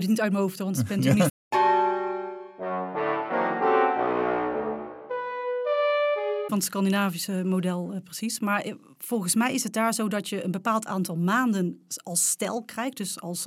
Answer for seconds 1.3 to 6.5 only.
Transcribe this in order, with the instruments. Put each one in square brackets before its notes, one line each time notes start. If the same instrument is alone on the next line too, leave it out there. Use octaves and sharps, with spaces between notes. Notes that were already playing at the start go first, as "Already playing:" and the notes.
[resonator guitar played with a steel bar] G3 F#4 G#5 A5
[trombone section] F#2
A2 D3
D#3 E3 F#3 A#3 C4 D4
C4 C#4 F#4 G4 A4
B1
D2
[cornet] B4
D5
G#4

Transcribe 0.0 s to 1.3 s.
het niet uit mijn hoofd, want ik ben natuurlijk niet